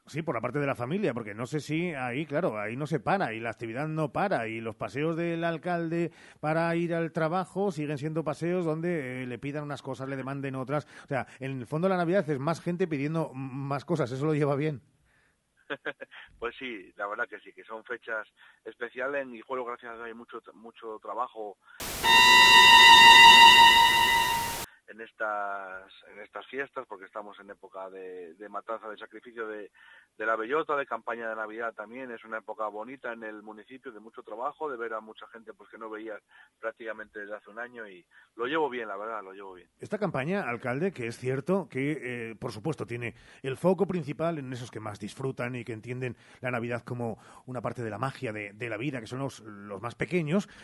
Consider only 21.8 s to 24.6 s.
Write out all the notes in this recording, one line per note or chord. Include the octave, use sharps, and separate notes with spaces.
A#5 B5